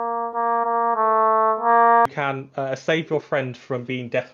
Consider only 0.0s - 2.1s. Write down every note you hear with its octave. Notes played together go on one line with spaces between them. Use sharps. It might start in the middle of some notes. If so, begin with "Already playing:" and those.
Already playing: A#3
A#3
A#3
A3
A#3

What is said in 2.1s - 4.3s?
can uh, save your friend from being death